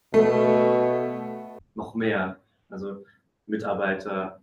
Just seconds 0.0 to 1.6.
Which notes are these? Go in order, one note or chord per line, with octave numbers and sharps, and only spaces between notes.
B2 A3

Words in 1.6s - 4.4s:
noch mehr. Also Mitarbeiter,